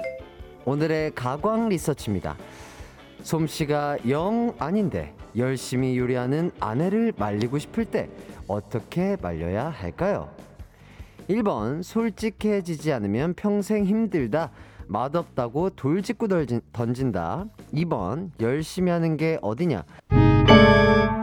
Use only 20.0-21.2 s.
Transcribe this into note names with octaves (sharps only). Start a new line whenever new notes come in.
G1 A2 C3 D#4 G#4
G#3 A3 A4 D5 D6 G#6 C#7 F#7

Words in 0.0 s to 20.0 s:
오늘의 가광 리서치입니다. 솜씨가 영 아닌데 열심히 요리하는 아내를 말리고 싶을 때 어떻게 말려야 할까요? 1번 솔직해지지 않으면 평생 힘들다 맛없다고 돌직구 던진, 던진다 2번 열심히 하는 게 어디냐